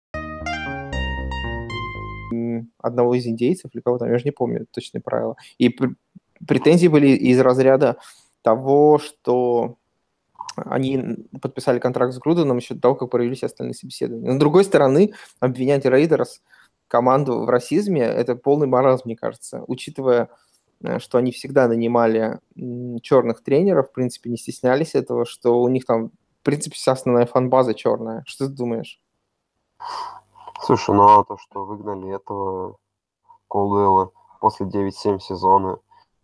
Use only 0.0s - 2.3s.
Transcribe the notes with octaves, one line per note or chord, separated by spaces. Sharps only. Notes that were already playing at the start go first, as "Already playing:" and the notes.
D#2 D#5
D#2
F5
G5
C#3
C2 A#5
C2
A#5
A#2
G#1 C6
G#1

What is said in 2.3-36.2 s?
одного из индейцев или кого-то, я же не помню точные правила. И пр- претензии были из разряда того, что они подписали контракт с Груденом еще до того, как провелись остальные собеседования. Но, с другой стороны, обвинять Рейдерс команду в расизме– это полный маразм, мне кажется, учитывая, э, что они всегда нанимали черных тренеров, в принципе, не стеснялись этого, что у них там, в принципе, вся основная фан-база черная. Что ты думаешь? Слушай, ну а то, что выгнали этого Колдуэлла после 9-7 сезона.